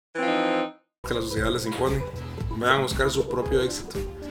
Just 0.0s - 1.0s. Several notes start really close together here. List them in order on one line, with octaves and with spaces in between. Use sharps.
E3 C4 F3 D#4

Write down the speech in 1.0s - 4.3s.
que la sociedad les impone. Vayan a buscar su propio éxito.